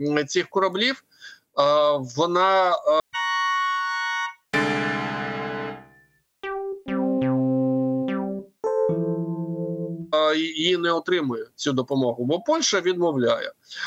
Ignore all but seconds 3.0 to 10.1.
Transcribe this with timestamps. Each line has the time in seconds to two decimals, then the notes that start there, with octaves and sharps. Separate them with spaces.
3.14 A#5 C#6 F#6
4.53 C2 D3 G#3 A6 D7
6.43 G4
6.88 G3 C4
7.21 C3
8.08 G3
8.64 A4 C5
8.89 E3 F3 E4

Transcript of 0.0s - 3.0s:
цих кораблів вона